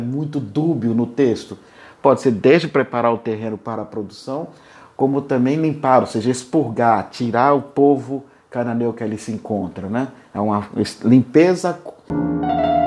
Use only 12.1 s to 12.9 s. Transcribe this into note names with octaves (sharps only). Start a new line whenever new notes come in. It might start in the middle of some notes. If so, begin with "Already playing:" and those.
Already playing: E2 C#3 F3 A#3 D4
F#5
F5
E5
F5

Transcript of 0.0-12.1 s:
muito dúbio no texto. Pode ser desde preparar o terreno para a produção, como também limpar, ou seja, expurgar, tirar o povo cananeu que ali se encontra. Né? É uma limpeza,